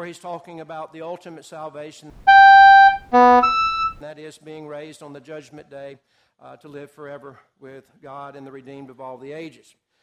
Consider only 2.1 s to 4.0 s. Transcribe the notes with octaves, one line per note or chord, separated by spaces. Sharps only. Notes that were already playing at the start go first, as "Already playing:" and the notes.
G5
B3
E6